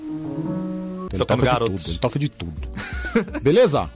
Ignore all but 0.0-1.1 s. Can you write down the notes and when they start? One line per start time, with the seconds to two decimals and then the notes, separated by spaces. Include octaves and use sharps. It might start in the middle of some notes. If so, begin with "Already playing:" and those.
Already playing: D#4
0.08 D#3
0.24 C#3
0.36 E3
0.45 F#3
0.89 F#4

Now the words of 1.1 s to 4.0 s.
Ele tocando toca garotos. de tudo. Ele toca de tudo. Beleza?